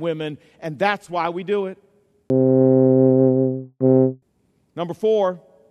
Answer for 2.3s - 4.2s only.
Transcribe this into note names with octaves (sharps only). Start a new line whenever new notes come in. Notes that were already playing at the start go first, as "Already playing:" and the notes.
Already playing: C3
C3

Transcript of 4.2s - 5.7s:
Number four,